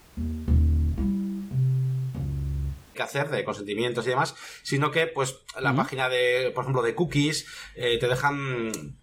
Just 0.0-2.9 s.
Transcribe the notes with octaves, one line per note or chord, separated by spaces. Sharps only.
D#2
D#1 D3
G3 E4
C3
C#2 F#2